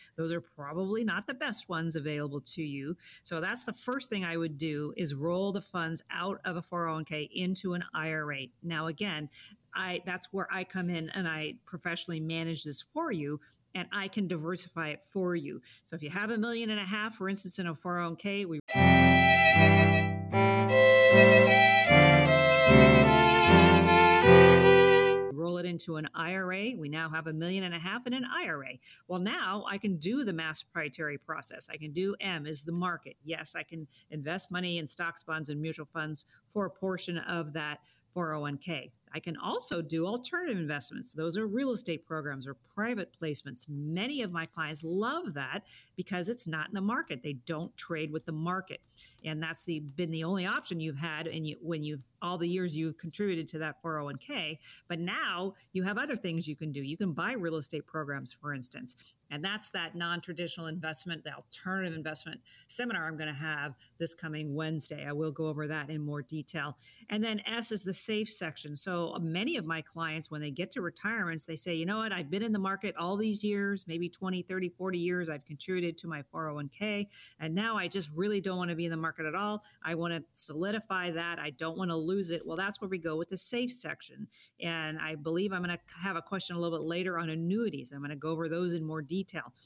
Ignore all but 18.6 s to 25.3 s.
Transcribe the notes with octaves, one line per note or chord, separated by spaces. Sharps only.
F2 C3 G3 E5 G5
G2 E3 G3
A2 G3
C5 E5
A2 G3
E5 G5
E2 D3 F3 D5 F5
C5 E5
D2 C3 G3
F4 A4
F2 E3 G3
F4 A4
F2 C3 F3 G4 B4
G4 B4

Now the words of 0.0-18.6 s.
Those are probably not the best ones available to you. So that's the first thing I would do is roll the funds out of a 401k into an IRA. Now, again, I that's where I come in and I professionally manage this for you and I can diversify it for you. So if you have a million and a half, for instance, in a 401k, we